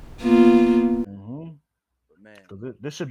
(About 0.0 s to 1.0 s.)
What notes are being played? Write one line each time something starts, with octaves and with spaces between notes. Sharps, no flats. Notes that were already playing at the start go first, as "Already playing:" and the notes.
A#3 B3 F4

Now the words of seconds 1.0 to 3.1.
saying? Mm-hmm. But man, Cause this should